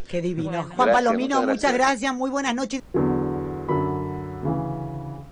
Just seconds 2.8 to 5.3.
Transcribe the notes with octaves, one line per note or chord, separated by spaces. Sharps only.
E2 D3 F#3
F#2 D3 F#3 B5
D2 C#3 E3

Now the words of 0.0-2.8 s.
Qué divino. Juan Palomino, muchas gracias. muy buenas noches.